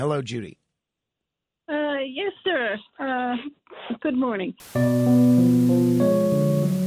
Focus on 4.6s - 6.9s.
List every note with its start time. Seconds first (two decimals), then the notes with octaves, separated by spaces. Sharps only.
4.75 B2 D5
5.06 B3
5.38 F3
5.69 F3
6.00 G#3 C#5
6.32 D3
6.63 F#3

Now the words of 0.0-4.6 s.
Hello, Judy. Uh, yes, sir. Uh, good morning.